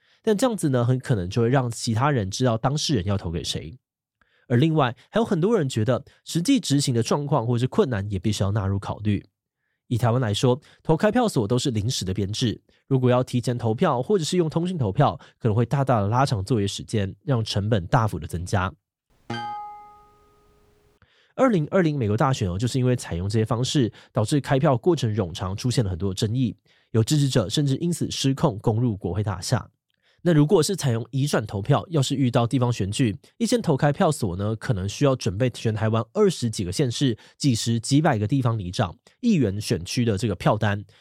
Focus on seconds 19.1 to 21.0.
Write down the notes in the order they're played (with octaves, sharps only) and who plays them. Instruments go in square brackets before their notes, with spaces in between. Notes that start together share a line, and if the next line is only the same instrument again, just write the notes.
[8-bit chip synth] A#2 G6 [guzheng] G#4